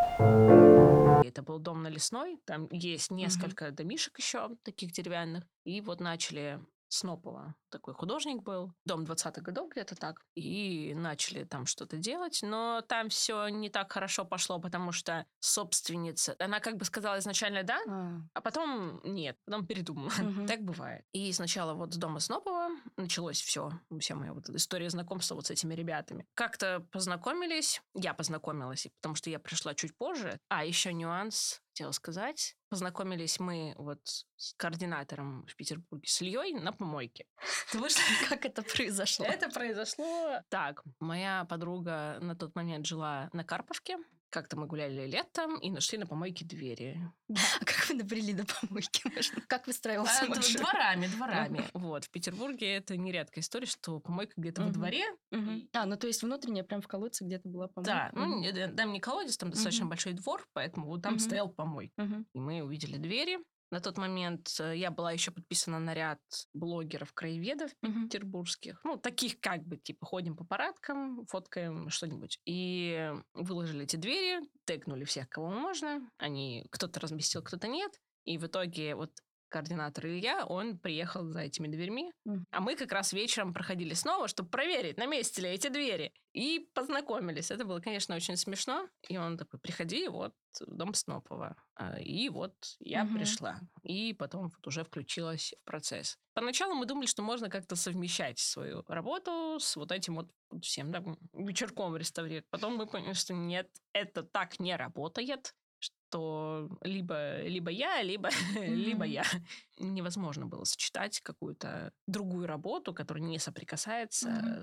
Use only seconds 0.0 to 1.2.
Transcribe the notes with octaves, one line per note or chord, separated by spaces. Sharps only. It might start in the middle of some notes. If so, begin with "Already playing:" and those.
Already playing: F5
A2
F3 A3 D4 F4
D2
D3